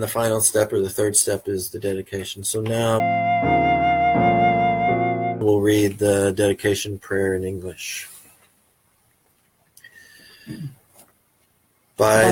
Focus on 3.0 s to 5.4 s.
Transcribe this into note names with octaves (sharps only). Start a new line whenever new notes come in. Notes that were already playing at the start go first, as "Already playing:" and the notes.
Already playing: A2 F3 C4 F5
D#2 C#3 F3 C4 D#4
C2 A#2 F3 A3 C#4
A#2 F3 C4 F#4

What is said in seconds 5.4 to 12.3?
we'll read the dedication prayer in English. By,